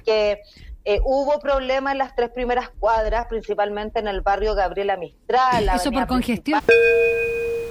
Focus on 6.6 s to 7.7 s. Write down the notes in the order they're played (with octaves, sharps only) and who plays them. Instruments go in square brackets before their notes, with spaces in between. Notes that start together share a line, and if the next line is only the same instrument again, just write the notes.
[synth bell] A#4 D#7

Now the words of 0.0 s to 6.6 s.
que eh, hubo problemas en las tres primeras cuadras, principalmente en el barrio Gabriela Mistral. ¿Eso por congestión?